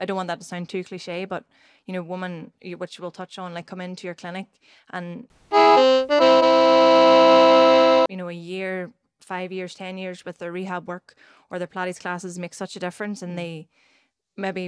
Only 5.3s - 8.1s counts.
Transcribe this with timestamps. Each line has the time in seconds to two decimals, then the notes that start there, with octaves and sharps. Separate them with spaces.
5.53 E4 G#4
5.76 C4
6.10 D4
6.20 C4 E4
6.42 C4 E4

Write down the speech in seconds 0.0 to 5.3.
I don't want that to sound too cliche, but you know, woman, which we'll touch on, like come into your clinic, and